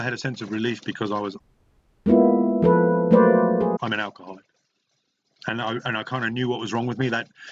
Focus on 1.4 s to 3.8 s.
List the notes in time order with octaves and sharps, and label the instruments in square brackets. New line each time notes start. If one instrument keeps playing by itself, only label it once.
[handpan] G#3 A#3 B3 E4 F4
F3 A4 B4
F#3 A3 A#3 B4 C5 D5
G#4